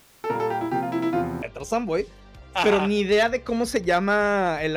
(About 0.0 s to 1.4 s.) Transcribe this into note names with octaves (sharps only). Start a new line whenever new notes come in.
A4
A#2 G3 A#3 A#4
A4
G4
E4
C3 F3 A#3 G4
F4
E4
E4
E2 C3 F3 F4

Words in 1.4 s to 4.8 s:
de Tarzan Boy? Pero ni idea de cómo se llama el